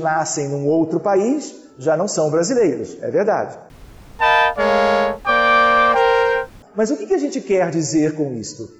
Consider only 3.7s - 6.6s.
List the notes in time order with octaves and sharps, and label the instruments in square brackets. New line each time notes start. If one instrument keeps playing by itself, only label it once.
[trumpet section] A#4 D#5 F5 G5 A5 B5
G#3 A3 A#4 C#5 F5
A#3 C5 D5 G5 D6
A#4 C5 G5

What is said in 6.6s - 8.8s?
Mas o que a gente quer dizer com isto?